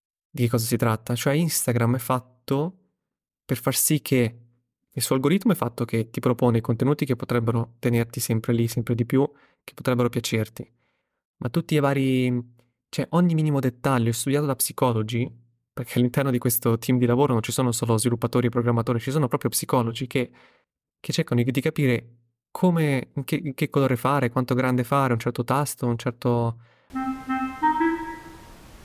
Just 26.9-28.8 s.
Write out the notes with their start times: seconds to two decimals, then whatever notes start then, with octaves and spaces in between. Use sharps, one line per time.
26.94 C4
27.28 C4
27.62 D#4
27.80 E4